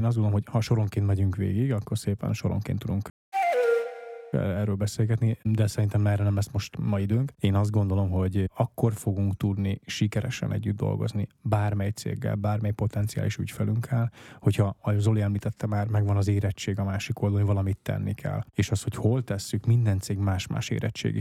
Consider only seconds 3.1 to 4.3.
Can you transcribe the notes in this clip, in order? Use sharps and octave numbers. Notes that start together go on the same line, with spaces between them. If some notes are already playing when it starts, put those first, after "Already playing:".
G5
F5
B4
A#4